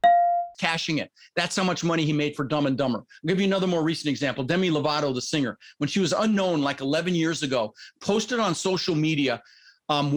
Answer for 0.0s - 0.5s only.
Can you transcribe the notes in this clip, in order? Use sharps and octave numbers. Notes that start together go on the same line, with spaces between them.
F5